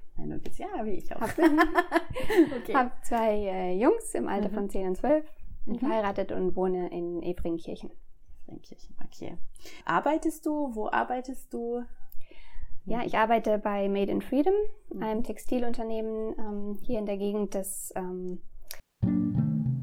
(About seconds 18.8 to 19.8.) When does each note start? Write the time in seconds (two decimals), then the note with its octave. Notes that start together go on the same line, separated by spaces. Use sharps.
19.02 A2 F#3 A#3 D4
19.35 C3 D#3 A3
19.66 C3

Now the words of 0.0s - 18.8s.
41, ja, wie ich auch. Habe okay. hab zwei äh, Jungs im Alter mhm. von 10 und 12, bin mhm. verheiratet und wohne in Efringkirchen. Efringkirchen, okay. Arbeitest du? Wo arbeitest du? Ja, ich arbeite bei Made in Freedom, mhm. einem Textilunternehmen ähm, hier in der Gegend, das ähm,